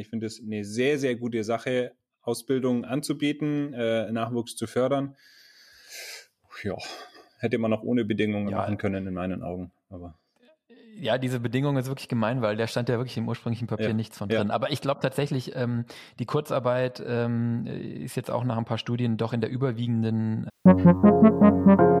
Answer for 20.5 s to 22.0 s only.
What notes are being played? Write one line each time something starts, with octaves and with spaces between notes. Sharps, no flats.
F#2 F#3
F3
C#3 F3 G#3
A3
F#2 G#3
G3
C#3 F3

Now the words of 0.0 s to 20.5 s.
Ich finde es eine sehr, sehr gute Sache, Ausbildung anzubieten, äh, Nachwuchs zu fördern. Ja, hätte man auch ohne Bedingungen ja. machen können, in meinen Augen. Aber ja, diese Bedingung ist wirklich gemein, weil der stand ja wirklich im ursprünglichen Papier ja. nichts von drin. Ja. Aber ich glaube tatsächlich, ähm, die Kurzarbeit ähm, ist jetzt auch nach ein paar Studien doch in der überwiegenden äh,